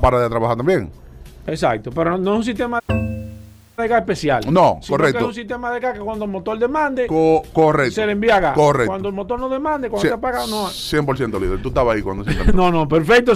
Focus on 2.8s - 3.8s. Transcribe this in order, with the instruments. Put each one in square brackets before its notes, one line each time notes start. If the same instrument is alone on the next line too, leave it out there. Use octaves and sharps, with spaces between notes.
[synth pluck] D#2 G#2 A3 C5 E7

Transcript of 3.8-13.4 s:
de gas especial. No, correcto. Que es un sistema de gas que cuando el motor demande, Co- correcto. se le envía gas. Correcto. Cuando el motor no demande, cuando se apaga, no. 100% líder. Tú estabas ahí cuando se. No, no, perfecto.